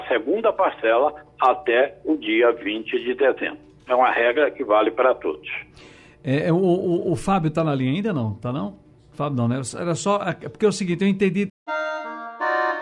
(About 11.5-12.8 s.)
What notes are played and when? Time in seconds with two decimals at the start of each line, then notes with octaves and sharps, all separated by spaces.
11.68 D#4 F5
12.04 A#3
12.40 D#4 F4 F#4 D5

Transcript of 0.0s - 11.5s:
segunda parcela até o dia 20 de dezembro. É uma regra que vale para todos. É, o, o, o Fábio está na linha ainda não? Tá não? Fábio, não, né? Era só. Porque é o seguinte, eu entendi